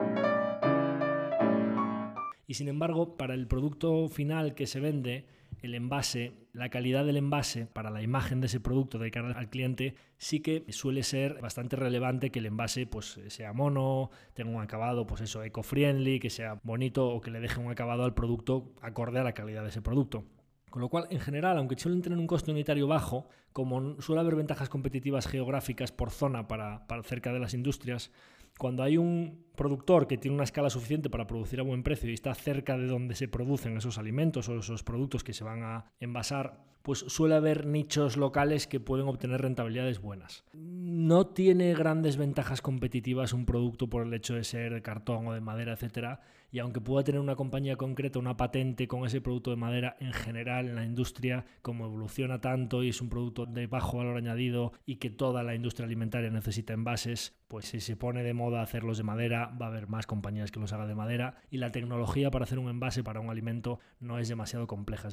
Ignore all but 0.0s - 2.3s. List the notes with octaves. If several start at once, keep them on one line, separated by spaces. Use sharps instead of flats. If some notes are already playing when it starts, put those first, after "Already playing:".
Already playing: B1 A2 G3 C#4
C#5
D5
C#2 C#3 E3 D5
D5
E5
B1 A2 G3 C#4 D5
C#6
D6